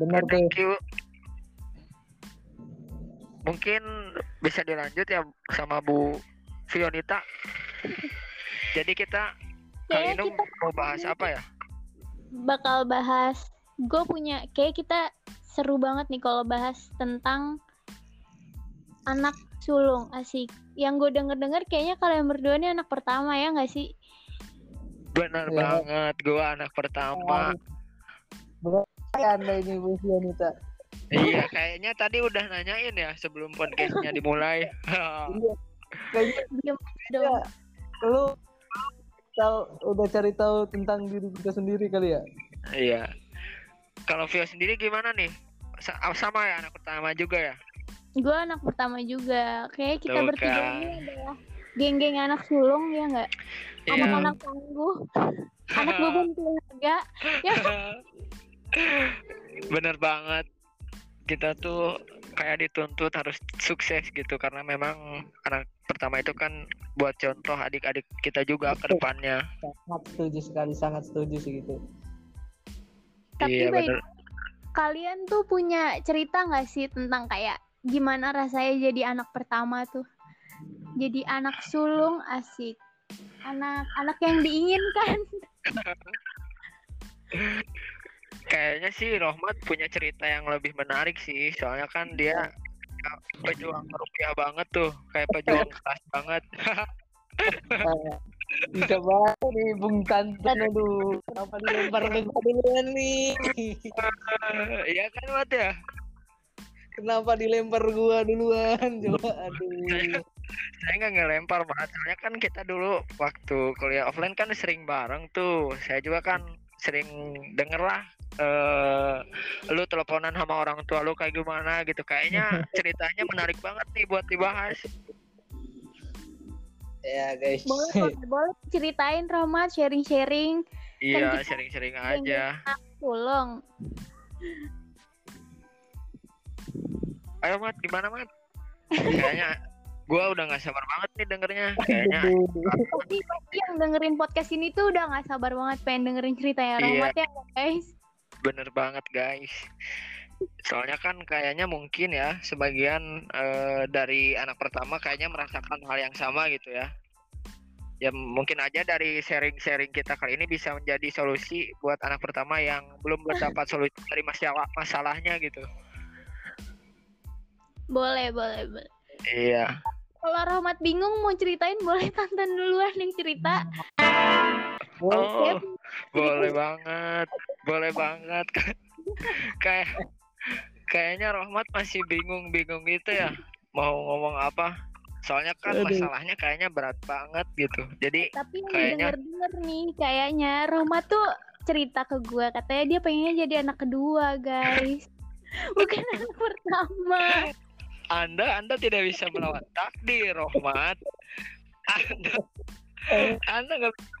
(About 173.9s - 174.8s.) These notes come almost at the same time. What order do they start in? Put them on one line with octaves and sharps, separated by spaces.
D4 A3 E4 B3 F4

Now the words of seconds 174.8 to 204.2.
Oh, boleh banget. Boleh banget. Kayak kayaknya Rohmat masih bingung-bingung gitu ya. Mau ngomong apa? Soalnya kan Aduh. masalahnya kayaknya berat banget gitu. Jadi Tapi yang Kayaknya- denger-denger nih kayaknya Rohmat tuh cerita ke gua katanya dia pengennya jadi anak kedua guys. Bukan anak pertama. Anda Anda tidak bisa melawan takdir, Rohmat. Anda Anda nggak bisa